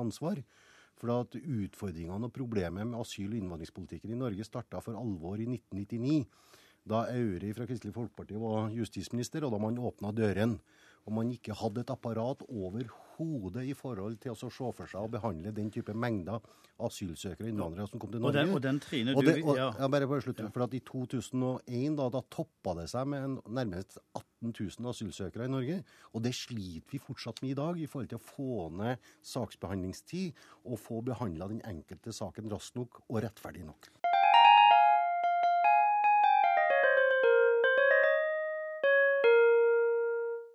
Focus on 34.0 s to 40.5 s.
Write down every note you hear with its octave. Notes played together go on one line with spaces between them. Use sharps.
F5
G5
G#5
A#5
G#5
G#5
F5
F5
F5
G#5
G#5
G5
F5
D#5
C#5
C5
C5
C5
A#4
C5
C#5
D#5
D#5
C#5
A#4